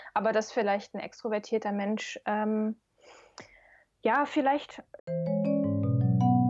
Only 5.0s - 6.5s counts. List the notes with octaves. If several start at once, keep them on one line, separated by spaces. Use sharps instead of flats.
E3 C5
G#3 C#5
C#4 D5
G#2
B2
F#3
B3 F#5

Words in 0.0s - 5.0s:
Aber dass vielleicht ein extrovertierter Mensch ähm, ja, vielleicht